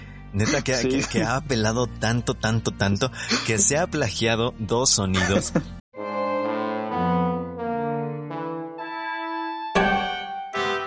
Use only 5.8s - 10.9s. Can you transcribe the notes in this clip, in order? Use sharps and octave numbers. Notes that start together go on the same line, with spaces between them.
G#2 D4 C5
A2
F2 B3
D3 A#3
E3
E4 A5
G3 C#5 D5 F#5 G5
B3 C4 G4 E5